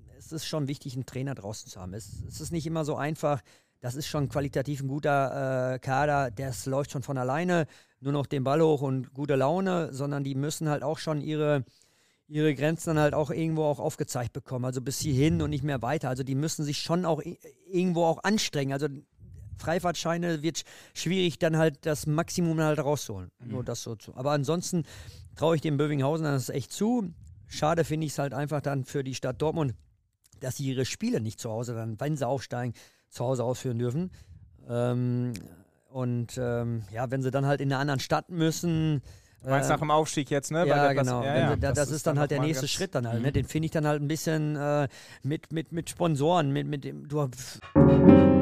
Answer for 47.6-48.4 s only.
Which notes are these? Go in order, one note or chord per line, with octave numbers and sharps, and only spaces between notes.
D#2 C#3 F#3
F#2 D#3 G3 C4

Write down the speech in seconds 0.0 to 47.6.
es ist schon wichtig, einen Trainer draußen zu haben. Es, es ist nicht immer so einfach. Das ist schon qualitativ ein guter äh, Kader, das läuft schon von alleine, nur noch den Ball hoch und gute Laune, sondern die müssen halt auch schon ihre, ihre Grenzen dann halt auch irgendwo auch aufgezeigt bekommen. Also bis hierhin und nicht mehr weiter. Also die müssen sich schon auch irgendwo auch anstrengen. Also Freifahrtscheine wird schwierig, dann halt das Maximum halt rauszuholen. Mhm. Nur das so zu. Aber ansonsten traue ich dem Bövinghausen das echt zu. Schade finde ich es halt einfach dann für die Stadt Dortmund, dass sie ihre Spiele nicht zu Hause dann, wenn sie aufsteigen, zu Hause ausführen dürfen. Ähm, und ähm, ja, wenn sie dann halt in einer anderen Stadt müssen, Du meinst nach dem Aufstieg jetzt, ne? Ja, genau. Ja, ja. Das, das, ist dann, dann halt der nächste Schritt dann halt. Ne? Mhm. Den finde ich dann halt ein bisschen äh, mit, mit, mit Sponsoren, mit, mit dem, du